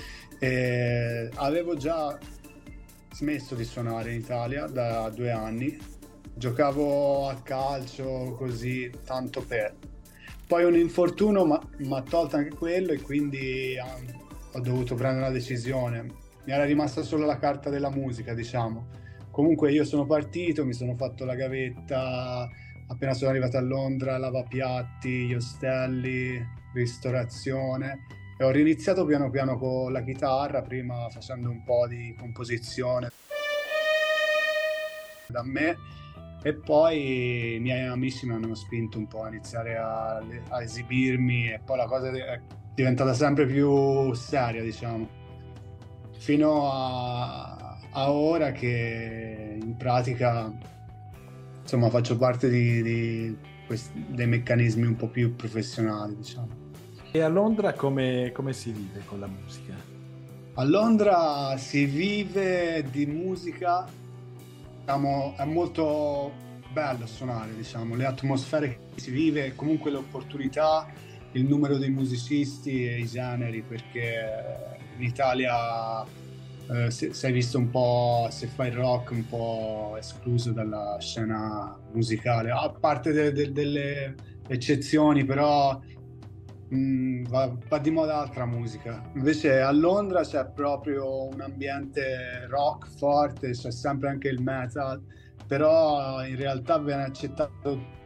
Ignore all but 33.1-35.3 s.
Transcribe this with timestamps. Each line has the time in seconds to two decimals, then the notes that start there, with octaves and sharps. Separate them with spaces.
33.32 D5
33.69 D#5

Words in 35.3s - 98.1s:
da me e poi i miei amici mi hanno spinto un po' a iniziare a, a esibirmi e poi la cosa è diventata sempre più seria, diciamo, fino a, a ora che in pratica insomma faccio parte di, di questi, dei meccanismi un po' più professionali, diciamo. E a Londra come, come si vive con la musica? A Londra si vive di musica, diciamo, è molto bello suonare, diciamo, le atmosfere che si vive, comunque le opportunità, il numero dei musicisti e i generi, perché in Italia eh, se, sei visto un po', se fai rock, un po' escluso dalla scena musicale, a parte de, de, delle eccezioni, però Mm, va, va, di moda altra musica. Invece a Londra c'è proprio un ambiente rock forte, c'è sempre anche il metal, però in realtà viene accettato,